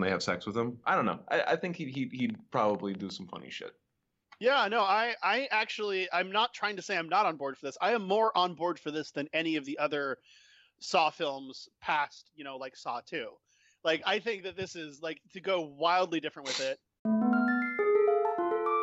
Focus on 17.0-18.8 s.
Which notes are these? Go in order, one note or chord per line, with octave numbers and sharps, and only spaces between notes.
A3
B3
F6
A6
C7
G#4
A4
F5
A5
F4
A4
D6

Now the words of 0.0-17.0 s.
they have sex with him. I don't know. I, I think he'd, he'd he'd probably do some funny shit. Yeah, no, I, I actually, I'm not trying to say I'm not on board for this. I am more on board for this than any of the other Saw films past, you know, like Saw 2. Like, I think that this is like to go wildly different with it